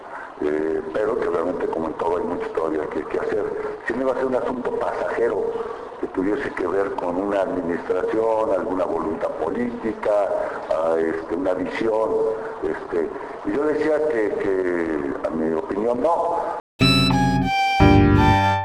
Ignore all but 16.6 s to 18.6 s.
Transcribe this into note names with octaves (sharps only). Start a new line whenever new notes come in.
F#1 F#2 C3 E6
G#5
G5
G#1 D2 G2 A#2
G5 A5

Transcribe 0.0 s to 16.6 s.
eh, pero que obviamente como en todo hay mucho todavía que, que hacer. Si no va a ser un asunto pasajero que tuviese que ver con una administración, alguna voluntad política, este, una visión. Este, y yo decía que, mi opinión no,